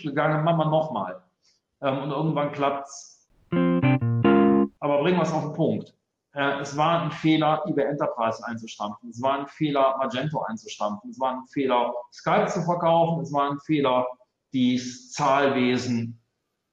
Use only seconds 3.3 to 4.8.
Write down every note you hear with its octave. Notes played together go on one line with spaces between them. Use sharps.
F3 C4
C3 D4 G5
A#2
G#3 C#4 F4 A#4 F5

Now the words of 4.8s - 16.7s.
Aber bringen wir es auf den Punkt. Äh, es war ein Fehler, eBay Enterprise einzustampfen. Es war ein Fehler, Magento einzustampfen. Es war ein Fehler, Skype zu verkaufen. Es war ein Fehler, das Zahlwesen